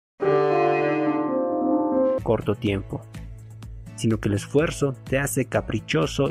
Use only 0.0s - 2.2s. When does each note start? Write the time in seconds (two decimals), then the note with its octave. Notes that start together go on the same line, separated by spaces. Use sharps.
0.22 D3 G4
0.50 F4
0.79 D#4
1.07 D4
1.28 C4
1.50 D#4
1.61 C4
1.71 D4
1.92 C4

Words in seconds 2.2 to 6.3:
corto tiempo, sino que el esfuerzo te hace caprichoso